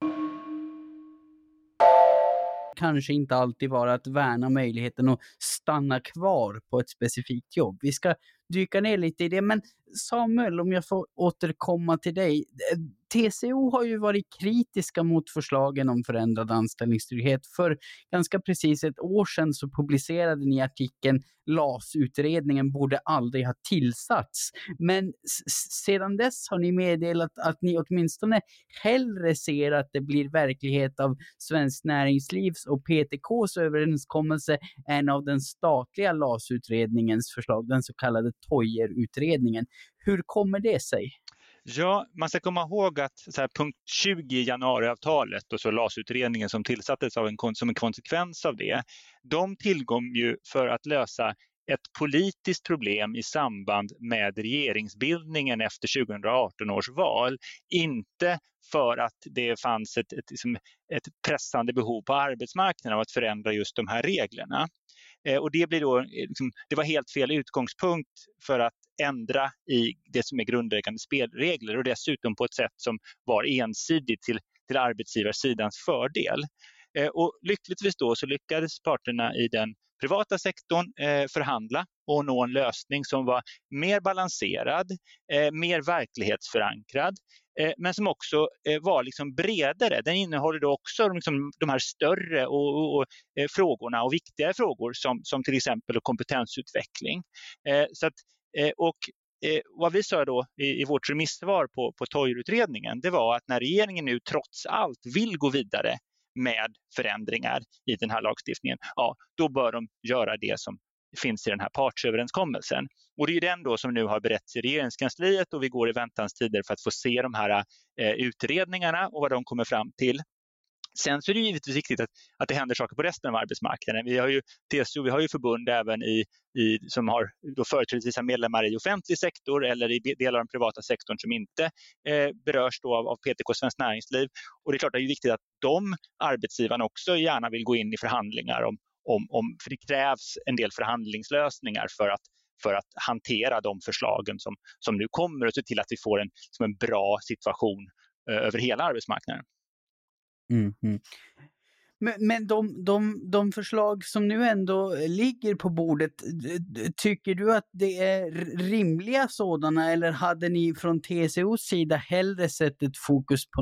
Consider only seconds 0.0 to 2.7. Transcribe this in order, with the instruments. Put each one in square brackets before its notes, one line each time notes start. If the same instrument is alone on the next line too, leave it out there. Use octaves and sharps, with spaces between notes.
[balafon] D#4
C5 D5 E5 F5 A5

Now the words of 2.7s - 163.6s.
kanske inte alltid vara att värna möjligheten att stanna kvar på ett specifikt jobb. Vi ska dyka ner lite i det. Men Samuel, om jag får återkomma till dig. TCO har ju varit kritiska mot förslagen om förändrad anställningstrygghet. För ganska precis ett år sedan så publicerade ni artikeln LAS-utredningen borde aldrig ha tillsatts. Men sedan dess har ni meddelat att ni åtminstone hellre ser att det blir verklighet av Svenskt Näringslivs och PTKs överenskommelse än av den statliga LAS-utredningens förslag, den så kallade Toijer-utredningen. Hur kommer det sig? Ja, man ska komma ihåg att så här, punkt 20 i januariavtalet och så LAS-utredningen som tillsattes av en, som en konsekvens av det, de tillkom ju för att lösa ett politiskt problem i samband med regeringsbildningen efter 2018 års val. Inte för att det fanns ett, ett, liksom, ett pressande behov på arbetsmarknaden av att förändra just de här reglerna. Eh, och det, blir då, eh, liksom, det var helt fel utgångspunkt för att ändra i det som är grundläggande spelregler och dessutom på ett sätt som var ensidigt till, till arbetsgivarsidans fördel. Eh, och lyckligtvis då så lyckades parterna i den privata sektorn eh, förhandla och nå en lösning som var mer balanserad, eh, mer verklighetsförankrad, eh, men som också eh, var liksom bredare. Den innehåller då också liksom de här större och, och, och eh, frågorna och viktigare frågor som, som till exempel kompetensutveckling. Eh, så att, eh, och vad vi sa då i, i vårt remissvar på, på Toijerutredningen, det var att när regeringen nu trots allt vill gå vidare med förändringar i den här lagstiftningen, ja, då bör de göra det som finns i den här partsöverenskommelsen. Och det är den då som nu har berätts i regeringskansliet och vi går i väntans tider för att få se de här eh, utredningarna och vad de kommer fram till. Sen så är det givetvis viktigt att, att det händer saker på resten av arbetsmarknaden. Vi har ju TCO, vi har ju förbund även i, i, som har då företrädesvis medlemmar i offentlig sektor eller i delar av den privata sektorn som inte eh, berörs då av, av PTK Svenskt Näringsliv. Och det är klart att det är viktigt att de arbetsgivarna också gärna vill gå in i förhandlingar om, om, om för det krävs en del förhandlingslösningar för att för att hantera de förslagen som, som nu kommer och se till att vi får en, som en bra situation eh, över hela arbetsmarknaden. Mm, mm. Men, men de, de, de förslag som nu ändå ligger på bordet, tycker du att det är rimliga sådana eller hade ni från TCOs sida hellre sett ett fokus på